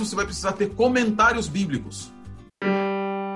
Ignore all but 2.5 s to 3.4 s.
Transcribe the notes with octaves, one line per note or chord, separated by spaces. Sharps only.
G3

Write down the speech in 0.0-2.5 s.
você vai precisar ter comentários bíblicos.